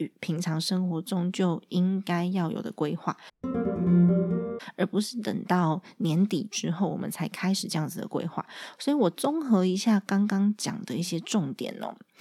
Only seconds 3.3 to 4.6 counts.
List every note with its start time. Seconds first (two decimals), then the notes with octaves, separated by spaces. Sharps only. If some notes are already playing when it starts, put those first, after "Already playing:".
3.43 C4
3.54 A#3
3.65 G3
3.76 F3
3.86 F3
4.08 G3
4.30 A#3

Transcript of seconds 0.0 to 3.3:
平常生活中就应该要有的规划，